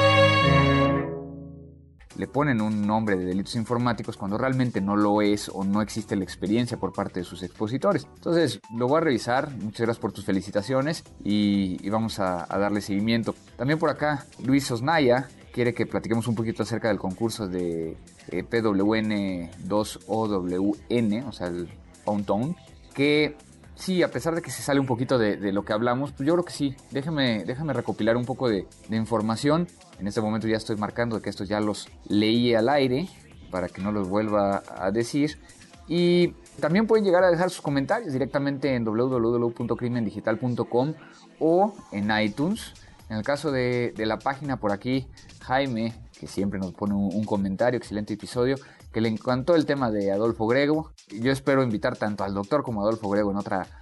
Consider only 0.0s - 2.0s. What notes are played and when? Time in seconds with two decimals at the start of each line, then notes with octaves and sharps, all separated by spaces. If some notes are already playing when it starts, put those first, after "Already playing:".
Already playing: G#2 D#3 C#5
0.41 E2 C#3 E3